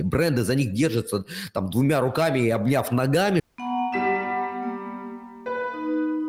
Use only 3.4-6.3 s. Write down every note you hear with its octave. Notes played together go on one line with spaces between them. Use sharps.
B3 F#5 A#5
G3 B6 E7
A#3
B4
D#4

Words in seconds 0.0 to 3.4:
бренды за них держатся там двумя руками и обняв ногами,